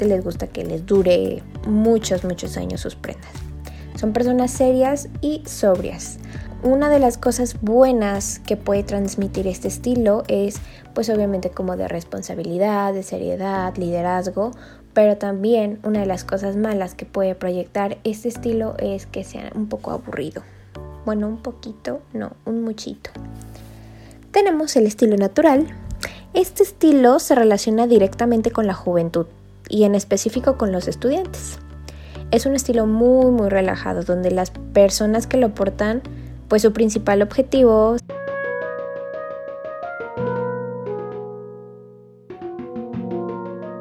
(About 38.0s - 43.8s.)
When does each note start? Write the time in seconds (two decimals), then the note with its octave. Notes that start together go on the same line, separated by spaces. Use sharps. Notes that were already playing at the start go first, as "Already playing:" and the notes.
Already playing: A#2 F3 A#3
38.10 C#5
38.28 C#5
38.44 B4
38.62 D#5
38.79 C#5
38.96 C#5
39.14 D#5
39.30 C#5
39.48 C#5
39.65 D#5
39.83 F5
40.00 A#4
40.17 B2 F#3 A#3 B4
40.27 A#4
40.36 B4
40.86 G#4
40.99 F#4
41.12 G#4
42.30 F#4
42.42 F4
42.59 B3
42.76 A#3
42.93 A#2 F#3 A#3 B3
43.11 F4
43.29 A#4
43.45 C#5
43.62 D#5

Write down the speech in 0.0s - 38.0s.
les gusta que les dure muchos, muchos años sus prendas. Son personas serias y sobrias. Una de las cosas buenas que puede transmitir este estilo es pues obviamente como de responsabilidad, de seriedad, liderazgo, pero también una de las cosas malas que puede proyectar este estilo es que sea un poco aburrido. Bueno, un poquito, no, un muchito. Tenemos el estilo natural. Este estilo se relaciona directamente con la juventud y en específico con los estudiantes. Es un estilo muy muy relajado donde las personas que lo portan pues su principal objetivo